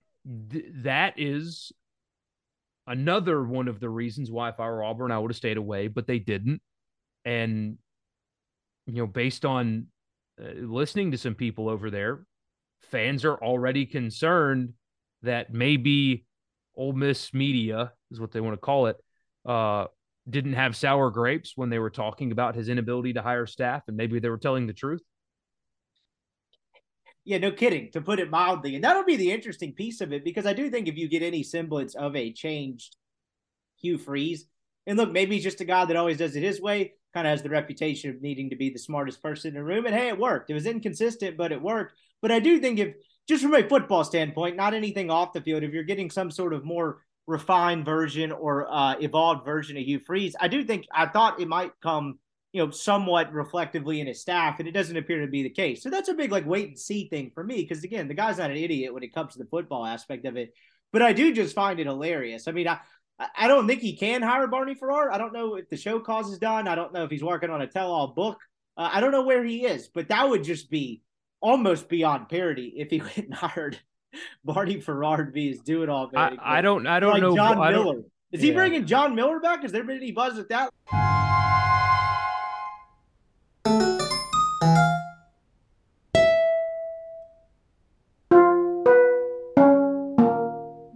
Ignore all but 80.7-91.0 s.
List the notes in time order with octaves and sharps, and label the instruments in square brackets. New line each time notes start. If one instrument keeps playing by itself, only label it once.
[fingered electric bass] F#1 G#2 D3 [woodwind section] F5 F#5 G#5 [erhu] C6
[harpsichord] A3
F#4
D5
C6
D#6
E3
F5
[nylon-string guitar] E5
[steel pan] F4
B4
C#4
A#3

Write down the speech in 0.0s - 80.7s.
th- that is another one of the reasons why if I were Auburn, I would have stayed away, but they didn't. And, you know, based on uh, listening to some people over there, fans are already concerned that maybe Ole Miss media is what they want to call it. Uh, didn't have sour grapes when they were talking about his inability to hire staff, and maybe they were telling the truth. Yeah, no kidding, to put it mildly. And that'll be the interesting piece of it because I do think if you get any semblance of a changed Hugh Freeze, and look, maybe he's just a guy that always does it his way, kind of has the reputation of needing to be the smartest person in the room. And hey, it worked. It was inconsistent, but it worked. But I do think if just from a football standpoint, not anything off the field, if you're getting some sort of more refined version or uh, evolved version of Hugh Freeze, I do think I thought it might come, you know, somewhat reflectively in his staff, and it doesn't appear to be the case. So that's a big like wait and see thing for me because again, the guy's not an idiot when it comes to the football aspect of it. But I do just find it hilarious. I mean, I I don't think he can hire Barney Farrar. I don't know if the show cause is done. I don't know if he's working on a tell-all book. Uh, I don't know where he is, but that would just be almost beyond parody if he went and hired Barney Farrar to be his do it all. I, I, don't. I don't like know. John I Miller. Is he bringing John Miller back? Has there been any buzz with that?